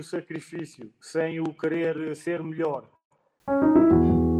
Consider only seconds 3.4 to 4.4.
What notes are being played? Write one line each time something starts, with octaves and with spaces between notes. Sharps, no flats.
C#4
D#4
E4
E2 F#4
E2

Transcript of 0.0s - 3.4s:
sacrifício, sem o querer ser melhor,